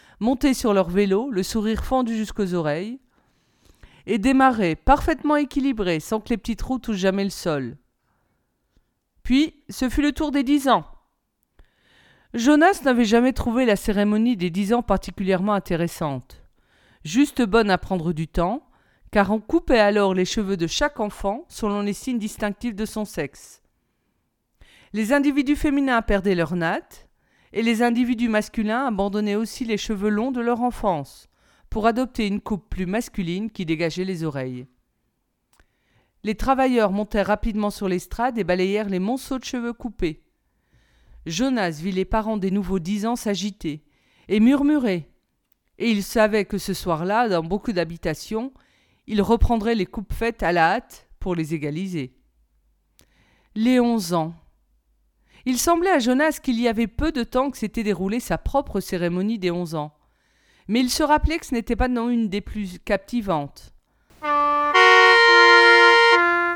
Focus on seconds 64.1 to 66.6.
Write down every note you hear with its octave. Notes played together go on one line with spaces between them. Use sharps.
D4
F#4 A#4 C6
F4
F4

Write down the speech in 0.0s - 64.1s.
montaient sur leur vélo, le sourire fendu jusqu'aux oreilles, et démarraient parfaitement équilibrés sans que les petites roues touchent jamais le sol. Puis, ce fut le tour des dix ans. Jonas n'avait jamais trouvé la cérémonie des dix ans particulièrement intéressante. Juste bonne à prendre du temps, car on coupait alors les cheveux de chaque enfant selon les signes distinctifs de son sexe. Les individus féminins perdaient leurs nattes, et les individus masculins abandonnaient aussi les cheveux longs de leur enfance, pour adopter une coupe plus masculine qui dégageait les oreilles. Les travailleurs montèrent rapidement sur l'estrade et balayèrent les monceaux de cheveux coupés. Jonas vit les parents des nouveaux dix ans s'agiter et murmurer. Et il savait que ce soir-là, dans beaucoup d'habitations, il reprendrait les coupes faites à la hâte pour les égaliser. Les onze ans. Il semblait à Jonas qu'il y avait peu de temps que s'était déroulée sa propre cérémonie des onze ans. Mais il se rappelait que ce n'était pas non une des plus captivantes.